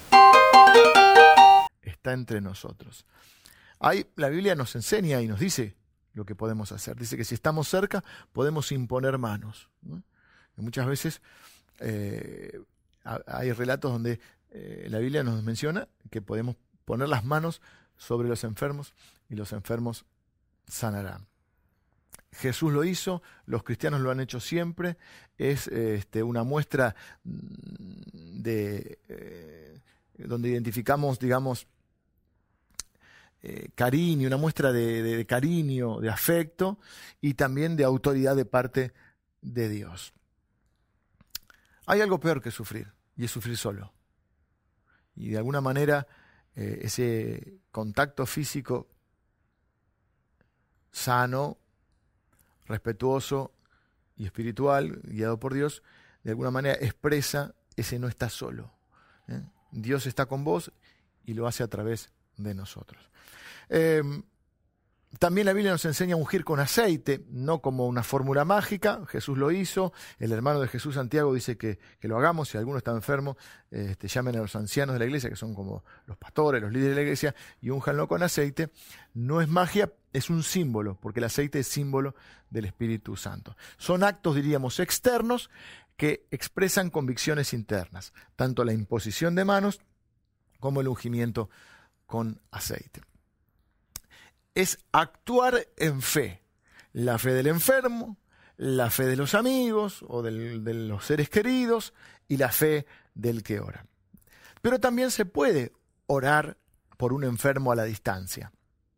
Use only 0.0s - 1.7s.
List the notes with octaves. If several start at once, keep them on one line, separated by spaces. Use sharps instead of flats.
G4 C6
C5 D#5
G4 C6
G5
A#4 D#5 F5
D#5
G4 F5
A#4 D#5 G5
G4 A#5